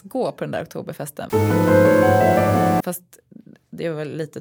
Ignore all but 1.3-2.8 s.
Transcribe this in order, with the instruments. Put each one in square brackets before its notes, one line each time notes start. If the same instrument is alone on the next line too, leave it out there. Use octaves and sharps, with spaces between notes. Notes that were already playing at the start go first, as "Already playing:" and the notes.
[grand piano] G#2 A4
F3 A3 B4
G#2 C5
F3 A3 C#5
G#2 F#5
F3 A3 E5
G#2 D5
F3 A3 F#5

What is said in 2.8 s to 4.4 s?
Fast det är väl lite